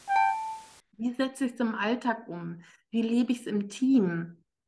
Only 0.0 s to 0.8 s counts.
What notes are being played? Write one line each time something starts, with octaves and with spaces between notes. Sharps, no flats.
G5
A5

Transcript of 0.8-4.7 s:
Wie setze ich es im Alltag um? Wie lebe ich es im Team?